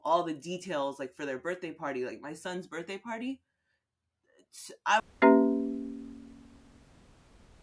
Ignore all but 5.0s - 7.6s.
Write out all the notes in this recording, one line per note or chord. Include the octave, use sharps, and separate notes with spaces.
A#3 C#4 G4 B4 E5 A#5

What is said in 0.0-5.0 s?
all the details, like for their birthday party, like my son's birthday party. I